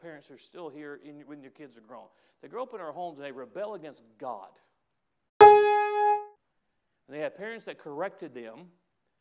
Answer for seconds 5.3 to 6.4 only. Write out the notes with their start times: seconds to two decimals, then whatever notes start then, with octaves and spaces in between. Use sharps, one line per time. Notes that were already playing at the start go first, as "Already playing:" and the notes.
5.41 G#4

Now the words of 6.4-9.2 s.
And they have parents that corrected them.